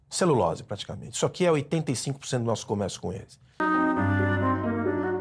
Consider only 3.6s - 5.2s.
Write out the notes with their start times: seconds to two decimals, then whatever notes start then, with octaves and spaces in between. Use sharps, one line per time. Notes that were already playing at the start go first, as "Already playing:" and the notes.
Already playing: F#3 D#4
3.74 C4
3.96 G2 D4
4.19 F#3
4.41 C4 D#4
4.63 A#3 D#4
4.75 A#3
4.85 F#3 D4
5.04 F#4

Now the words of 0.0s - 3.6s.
Celulose, praticamente. Isso aqui é 85% do nosso comércio com eles.